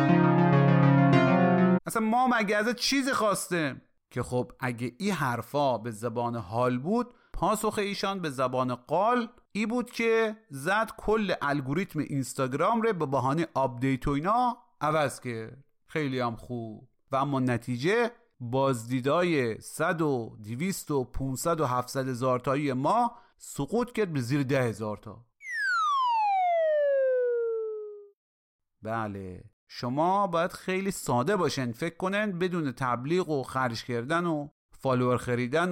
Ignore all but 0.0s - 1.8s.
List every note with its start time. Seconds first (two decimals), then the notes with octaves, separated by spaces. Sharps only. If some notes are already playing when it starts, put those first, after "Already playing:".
Already playing: C#3 D#4
0.09 F3
0.23 C#3
0.38 F3
0.52 C#3
0.68 F3
0.83 C#3
0.98 F3
1.13 C3 F4
1.28 F#3
1.42 C3
1.58 F#3